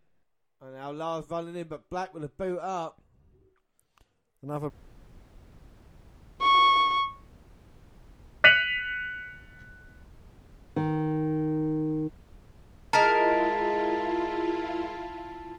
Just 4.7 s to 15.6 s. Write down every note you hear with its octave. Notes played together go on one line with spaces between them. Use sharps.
C#6
F#6 B6 C#7 D#7 F7 F#7
D#3
G#3 E4 F4 A#4 A5 A6 B6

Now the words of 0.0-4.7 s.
And now Lars running in, but Black with a boot up. Another